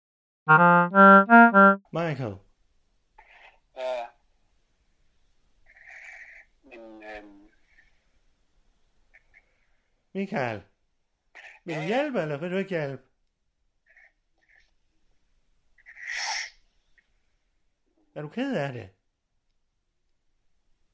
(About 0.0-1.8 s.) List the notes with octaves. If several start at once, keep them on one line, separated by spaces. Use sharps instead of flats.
D#3
F3
G3
A#3
G3